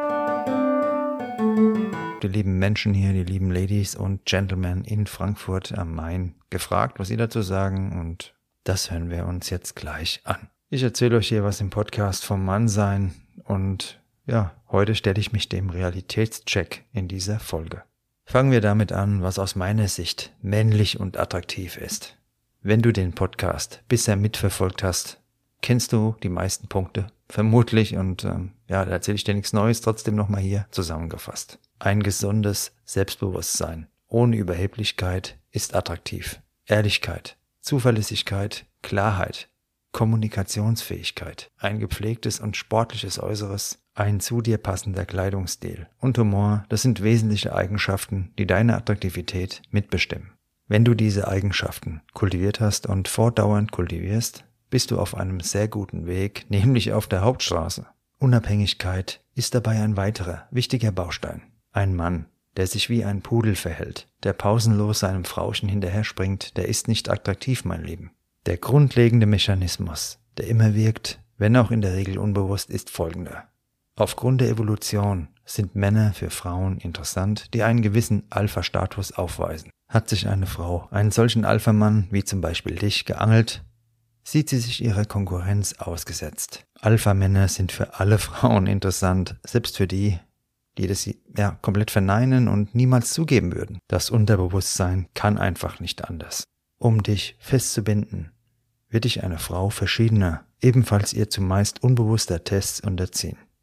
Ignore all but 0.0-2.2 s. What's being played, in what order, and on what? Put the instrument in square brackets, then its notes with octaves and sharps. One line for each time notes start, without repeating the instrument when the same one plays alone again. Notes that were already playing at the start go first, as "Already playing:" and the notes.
Already playing: [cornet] D4
[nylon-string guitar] B3
B3
[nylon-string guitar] C4 [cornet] D4
[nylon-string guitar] C4
B3
A3
A3
G3
E3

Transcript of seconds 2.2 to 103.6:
die lieben Menschen hier, die lieben Ladies und Gentlemen in Frankfurt am Main gefragt, was sie dazu sagen und das hören wir uns jetzt gleich an. Ich erzähle euch hier was im Podcast vom Mannsein und ja, heute stelle ich mich dem Realitätscheck in dieser Folge. Fangen wir damit an, was aus meiner Sicht männlich und attraktiv ist. Wenn du den Podcast bisher mitverfolgt hast, kennst du die meisten Punkte vermutlich und ähm, ja, da erzähle ich dir nichts Neues, trotzdem nochmal hier zusammengefasst. Ein gesundes Selbstbewusstsein ohne Überheblichkeit ist attraktiv. Ehrlichkeit, Zuverlässigkeit, Klarheit, Kommunikationsfähigkeit, ein gepflegtes und sportliches Äußeres, ein zu dir passender Kleidungsstil und Humor, das sind wesentliche Eigenschaften, die deine Attraktivität mitbestimmen. Wenn du diese Eigenschaften kultiviert hast und fortdauernd kultivierst, bist du auf einem sehr guten Weg, nämlich auf der Hauptstraße. Unabhängigkeit ist dabei ein weiterer wichtiger Baustein. Ein Mann, der sich wie ein Pudel verhält, der pausenlos seinem Frauchen hinterher springt, der ist nicht attraktiv, mein Leben. Der grundlegende Mechanismus, der immer wirkt, wenn auch in der Regel unbewusst, ist folgender. Aufgrund der Evolution sind Männer für Frauen interessant, die einen gewissen Alpha-Status aufweisen. Hat sich eine Frau einen solchen Alpha-Mann wie zum Beispiel dich geangelt, sieht sie sich ihrer Konkurrenz ausgesetzt. Alpha-Männer sind für alle Frauen interessant, selbst für die, die das ja komplett verneinen und niemals zugeben würden. Das Unterbewusstsein kann einfach nicht anders. Um dich festzubinden, wird dich eine Frau verschiedener, ebenfalls ihr zumeist unbewusster Tests unterziehen.